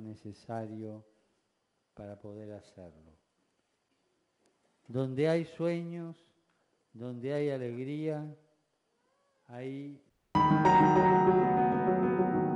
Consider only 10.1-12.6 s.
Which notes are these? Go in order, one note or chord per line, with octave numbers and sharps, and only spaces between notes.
D#3 B5
D#3
F#3 A#5
D#3
F#3 A#5
F#3
F#3
B3
B3
B3
F#3
B3
F#3
D#3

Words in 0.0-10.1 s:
necesario para poder hacerlo. Donde hay sueños, donde hay alegría, ahí